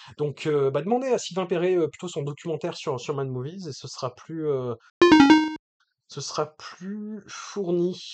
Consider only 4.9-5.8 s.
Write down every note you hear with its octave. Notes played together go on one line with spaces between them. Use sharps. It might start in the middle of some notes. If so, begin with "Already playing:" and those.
F4
D#4
C#4
D#4